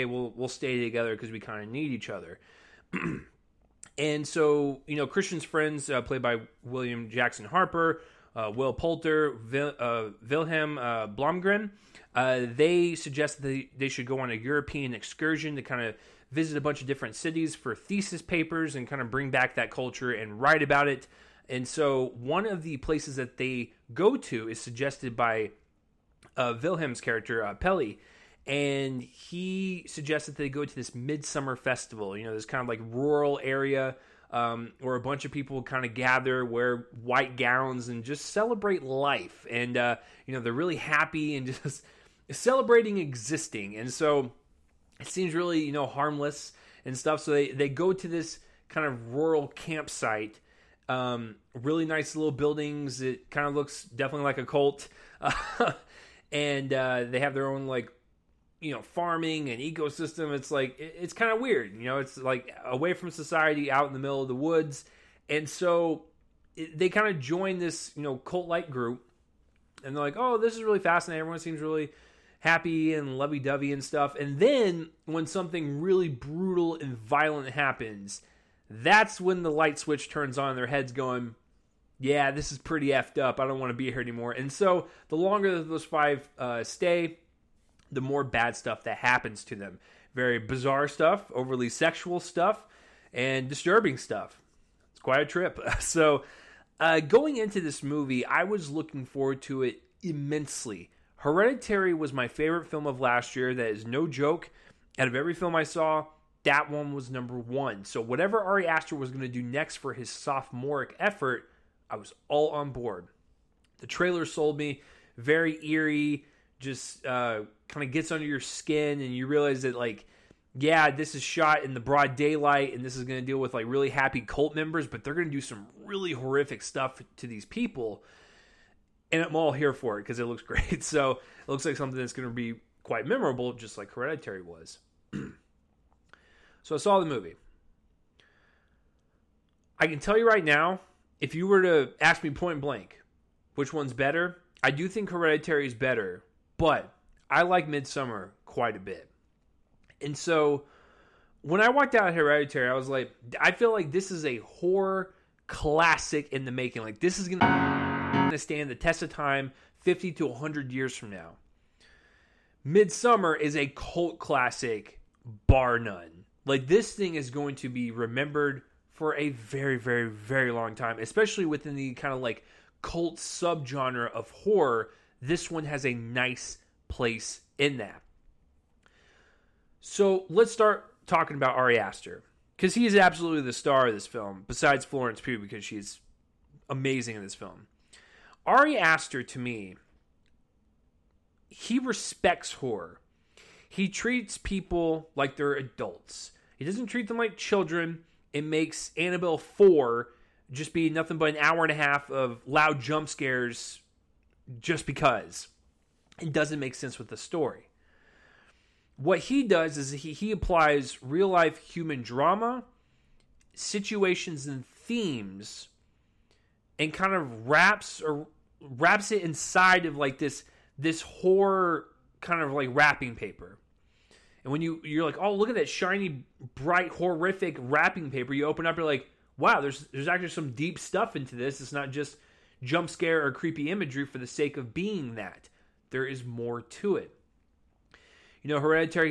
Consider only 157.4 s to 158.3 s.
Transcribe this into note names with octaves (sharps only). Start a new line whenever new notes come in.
F#1 F2 C#3 F#3 F#5 A#5
C#3 F#3